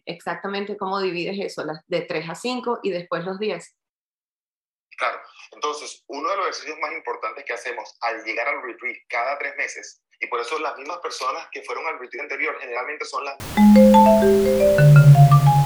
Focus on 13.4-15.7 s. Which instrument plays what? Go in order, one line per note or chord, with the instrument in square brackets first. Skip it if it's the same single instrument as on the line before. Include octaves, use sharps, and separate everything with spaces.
[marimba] G#3
C5
A5
E5
G4
C5
D5
D3
C#3
F5
D6
G#5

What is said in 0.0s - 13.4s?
Exactamente cómo divides eso, de 3 a 5 y después los 10. Claro, entonces uno de los ejercicios más importantes que hacemos al llegar al retreat cada tres meses, y por eso las mismas personas que fueron al retreat anterior generalmente son las